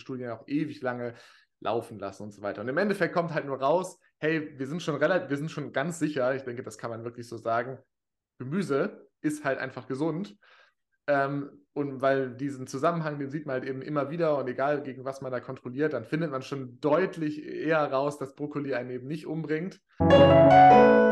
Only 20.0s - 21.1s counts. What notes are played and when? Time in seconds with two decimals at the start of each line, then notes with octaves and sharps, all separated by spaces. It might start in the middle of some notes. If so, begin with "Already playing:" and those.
Already playing: F#2 E3
20.10 C#5
20.17 C#3
20.30 E5
20.44 C#4
20.51 F#5
20.70 A3 B4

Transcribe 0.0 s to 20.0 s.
Studien auch ewig lange laufen lassen und so weiter. Und im Endeffekt kommt halt nur raus, hey, wir sind schon relativ, wir sind schon ganz sicher, ich denke, das kann man wirklich so sagen, Gemüse ist halt einfach gesund. Ähm, und weil diesen Zusammenhang, den sieht man halt eben immer wieder und egal gegen was man da kontrolliert, dann findet man schon deutlich eher raus, dass Brokkoli einen eben nicht umbringt,